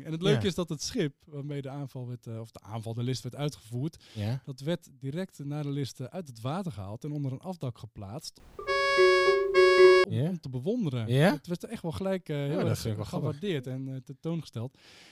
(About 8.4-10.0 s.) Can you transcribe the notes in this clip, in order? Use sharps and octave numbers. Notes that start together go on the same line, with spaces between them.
G#4
G4 C#5
F#4
G4
F#4 C#5
F#4
F4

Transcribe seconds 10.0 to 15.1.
om, om te bewonderen. Ja? Het werd echt wel gelijk eh, heel erg gewaardeerd en tentoongesteld.